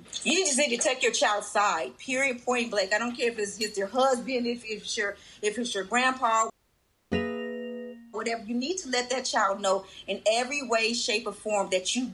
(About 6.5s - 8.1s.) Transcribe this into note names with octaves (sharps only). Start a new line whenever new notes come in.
A#3 G#4 B4 E5 A#6 F7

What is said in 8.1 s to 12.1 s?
whatever. You need to let that child know in every way, shape, or form that you